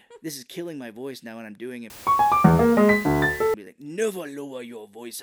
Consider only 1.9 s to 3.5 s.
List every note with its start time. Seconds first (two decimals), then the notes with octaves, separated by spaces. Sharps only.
2.07 C#6
2.19 G#5
2.32 D6
2.44 E2
2.59 A#3
2.77 G#3
2.89 B6
3.05 D2
3.22 A6
3.40 A4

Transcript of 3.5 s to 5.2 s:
Be like, never lower your voice.